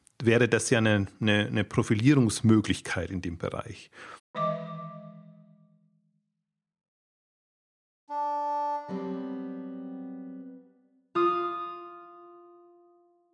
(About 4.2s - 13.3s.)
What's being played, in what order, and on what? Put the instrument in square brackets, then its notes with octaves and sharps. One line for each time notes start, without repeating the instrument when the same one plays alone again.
[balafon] D#3 E3 G#3 D#5 E5 D6
[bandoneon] D4
[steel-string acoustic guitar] F#3 G3 B3 C4
[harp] F4 D#6